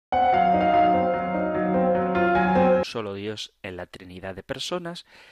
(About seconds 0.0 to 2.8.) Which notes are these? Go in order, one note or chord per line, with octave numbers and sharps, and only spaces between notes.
C4 F#5
F#3 F5
D#4
F5
F#3 F5
C4
F#3
D#4
F#3
C4
F#3
F4
F#3 G#5
C4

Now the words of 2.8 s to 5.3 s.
solo Dios en la Trinidad de personas,